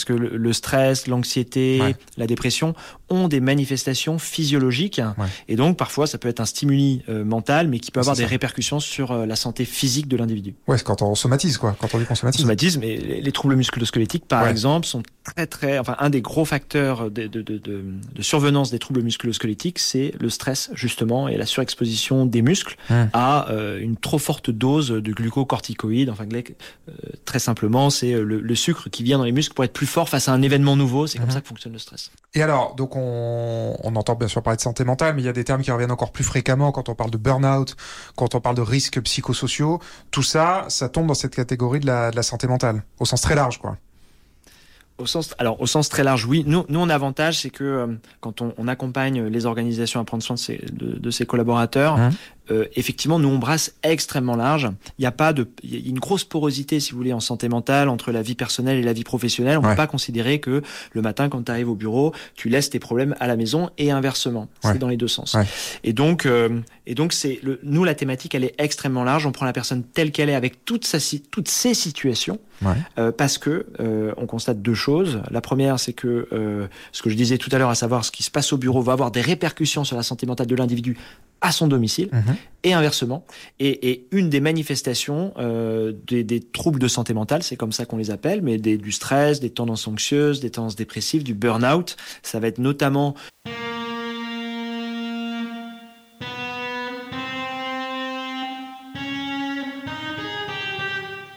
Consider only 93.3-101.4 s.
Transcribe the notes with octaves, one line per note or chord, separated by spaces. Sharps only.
A#3
B3
C4
C#4
D#4
G#4
G4
G4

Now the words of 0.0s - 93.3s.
que le, le stress, l'anxiété, Ouais. la dépression ont des manifestations physiologiques, Ouais. et donc parfois ça peut être un stimuli euh, mental, mais qui peut avoir des ça. répercussions sur euh, la santé physique de l'individu. Ouais, c'est quand on somatise, quoi. Quand on dit qu'on somatise. Somatisme et les, les troubles musculo-squelettiques, par Ouais. exemple, sont très très, enfin un des gros facteurs de, de, de, de, de survenance des troubles musculo-squelettiques, c'est le stress justement et la surexposition des muscles Hum. à euh, une trop forte dose de glucocorticoïdes. Enfin, euh, très simplement, c'est euh, le, le sucre qui vient dans les muscles pour être plus fort face à un événement nouveau. C'est comme Mhm. ça que fonctionne le stress. Et alors, donc on, on entend bien sûr parler de santé mentale, mais il y a des termes qui reviennent encore plus fréquemment quand on parle de burn-out, quand on parle de risques psychosociaux. Tout ça, ça tombe dans cette catégorie de la, de la santé mentale, au sens très large, quoi. Au sens, alors au sens très large, oui. Nous, nous, on avantage, c'est que euh, quand on, accompagne les organisations à prendre soin de ses, de, ses collaborateurs, Mhm. Euh, effectivement, nous on brasse extrêmement large. Il y a pas de, il y a une grosse porosité, si vous voulez, en santé mentale entre la vie personnelle et la vie professionnelle. On Ouais. peut pas considérer que le matin, quand tu arrives au bureau, tu laisses tes problèmes à la maison et inversement. Ouais. C'est dans les deux sens. Ouais. Et donc, euh, et donc, c'est le, nous la thématique, elle est extrêmement large. On prend la personne telle qu'elle est avec toute sa, si- toutes ses situations. Ouais. Euh, parce que euh, on constate deux choses. La première, c'est que euh, ce que je disais tout à l'heure, à savoir ce qui se passe au bureau, va avoir des répercussions sur la santé mentale de l'individu à son domicile Mhm. et inversement. Et, et une des manifestations euh, des, des troubles de santé mentale, c'est comme ça qu'on les appelle, mais des, du stress, des tendances anxieuses, des tendances dépressives, du burn-out, ça va être notamment